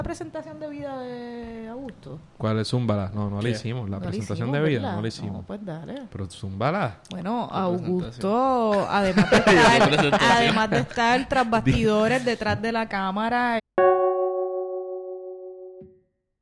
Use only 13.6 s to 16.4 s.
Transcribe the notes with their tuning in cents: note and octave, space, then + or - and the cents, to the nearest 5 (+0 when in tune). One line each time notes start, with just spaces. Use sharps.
F#4 +0 C#5 +0 G5 -40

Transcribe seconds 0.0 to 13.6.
presentación de vida de Augusto. ¿Cuál es Zúmbala? No, no la ¿Qué? hicimos. La No la presentación hicimos, de vida ¿verdad? no la hicimos. No, pues dale. Pero Zúmbala. Bueno, Augusto, además de estar, además de estar tras bastidores, detrás de la cámara,